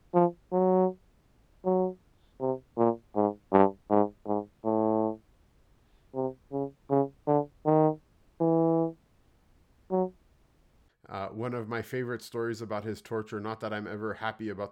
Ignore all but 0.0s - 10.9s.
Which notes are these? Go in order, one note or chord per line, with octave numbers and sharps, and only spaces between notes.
F3
F#3
F#3
C3
A#2
G#2
G2
G#2
G#2
A2
C3
C#3
C#3
D3
D#3
E3
F#3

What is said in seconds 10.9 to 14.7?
Uh, one of my favorite stories about his torture, not that I'm ever happy about